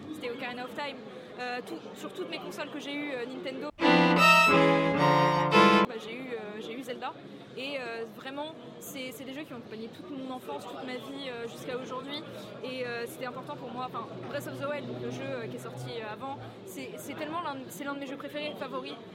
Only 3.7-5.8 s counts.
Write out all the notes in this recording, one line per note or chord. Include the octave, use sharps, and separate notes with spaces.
F3 B3 C4 D4 E4
D#5 E5 A#5 E6
E3 G#3 C#4 G#4
D3 F3 A#5
G3 G#3 E4 F4 A4 B4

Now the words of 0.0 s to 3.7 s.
c'était Ocarina of Time. Euh, sur toutes mes consoles que j'ai eues euh, Nintendo,